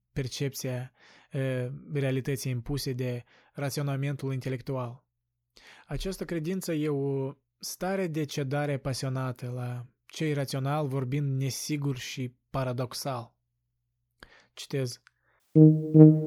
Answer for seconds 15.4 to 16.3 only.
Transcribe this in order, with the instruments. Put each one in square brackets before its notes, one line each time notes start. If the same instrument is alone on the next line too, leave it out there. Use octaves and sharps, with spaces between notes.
[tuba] D#3
D#3